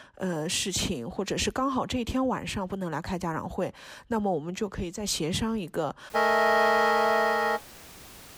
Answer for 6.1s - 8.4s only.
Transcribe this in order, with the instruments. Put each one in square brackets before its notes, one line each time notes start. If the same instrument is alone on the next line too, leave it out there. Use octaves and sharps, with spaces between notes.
[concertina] A3 A#4 D#5 E5 G#5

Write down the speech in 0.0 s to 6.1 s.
呃事情，或者是刚好这一天晚上不能来开家长会，那么我们就可以再协商一个